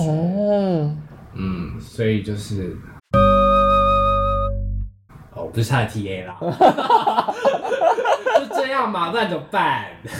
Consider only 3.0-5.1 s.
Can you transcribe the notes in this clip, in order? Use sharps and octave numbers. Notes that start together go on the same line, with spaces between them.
G1 C#5 D#6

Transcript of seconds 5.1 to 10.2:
哦，不是他的 TA 啦。就这样嘛，那怎么办？